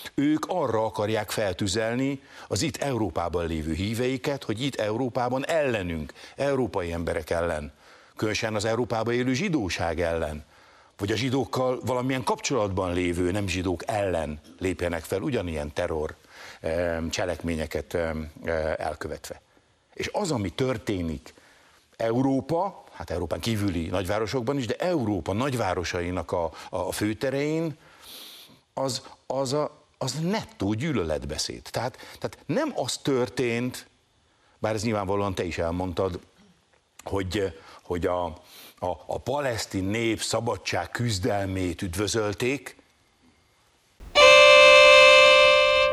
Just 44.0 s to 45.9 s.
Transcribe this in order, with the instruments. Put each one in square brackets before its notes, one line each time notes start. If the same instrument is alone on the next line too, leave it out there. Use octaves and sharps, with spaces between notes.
[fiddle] C5 D5